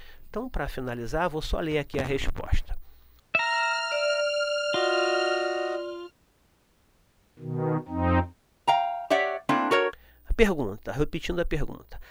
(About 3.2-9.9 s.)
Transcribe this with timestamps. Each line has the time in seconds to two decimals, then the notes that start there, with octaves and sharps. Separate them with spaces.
3.35 E5 A#5 F6
3.92 D5
4.74 F4 F#4 D#5
7.39 B2 D#3
7.88 F2 C4 D#4
8.67 F5 G5 A#5
9.10 G4 C#5 D5 E5 F#5
9.49 A3 A#3 C4 D4 E4
9.71 F#4 A#4 C#5